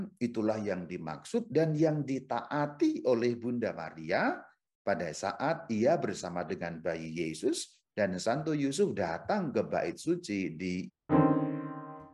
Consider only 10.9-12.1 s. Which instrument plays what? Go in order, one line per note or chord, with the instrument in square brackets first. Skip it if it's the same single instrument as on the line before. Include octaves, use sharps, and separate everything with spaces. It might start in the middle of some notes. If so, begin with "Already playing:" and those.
[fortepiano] D3 D#3 C4 C#4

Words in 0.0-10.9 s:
itulah yang dimaksud dan yang ditaati oleh Bunda Maria pada saat ia bersama dengan bayi Yesus dan Santo Yusuf datang ke bait suci di